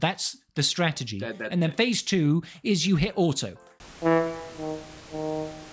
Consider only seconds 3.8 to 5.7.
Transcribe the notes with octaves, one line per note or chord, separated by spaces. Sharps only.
E3
D#3
D#3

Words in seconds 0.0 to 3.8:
That's the strategy. That- that- and then phase two is you hit auto